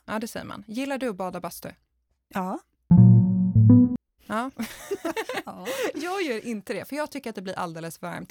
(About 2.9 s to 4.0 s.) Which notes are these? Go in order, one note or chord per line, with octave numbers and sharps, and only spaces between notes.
F3
A#2 F#3
A2
B3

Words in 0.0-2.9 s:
Ja, det säger man. Gillar du att bada bastu? Ja.